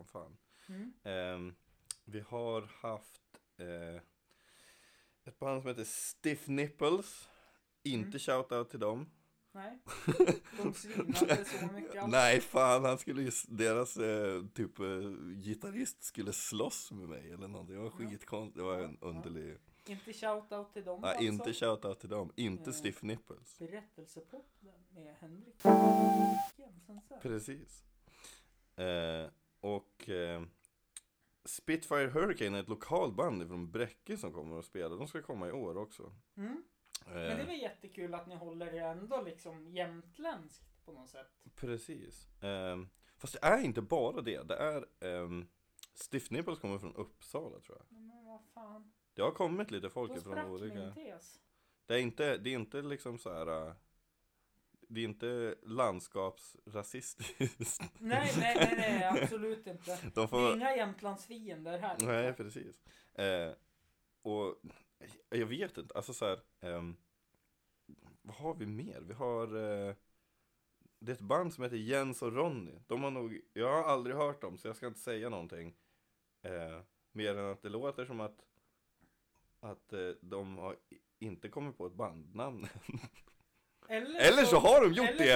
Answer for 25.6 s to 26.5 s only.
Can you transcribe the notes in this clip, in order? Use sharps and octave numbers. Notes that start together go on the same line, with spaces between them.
G3 A3 E4 G5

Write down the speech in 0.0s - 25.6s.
fan. Mm. Ehm, vi har haft eh, ett band som heter Stiff Nipples. Inte Mm. shoutout till dem. Nej, de svinade så mycket. Nej, fan, han skulle ju, deras eh, typ eh, gitarrist skulle slåss med mig eller någonting. Det var skitkonstigt. Det var en underlig. Inte shoutout till dem Nej, alltså. inte shoutout till dem. Inte Eh. Stiff Nipples. Berättelsepodden med Henrik